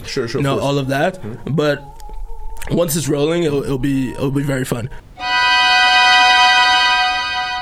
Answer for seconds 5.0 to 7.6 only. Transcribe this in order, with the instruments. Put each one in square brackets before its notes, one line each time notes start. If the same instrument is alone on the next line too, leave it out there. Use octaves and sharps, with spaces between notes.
[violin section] F#5 B5 D#6 F#6 G6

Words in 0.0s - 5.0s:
Sure, sure, You know all of that, but. Once it's rolling, it'll, it'll be it'll be very fun.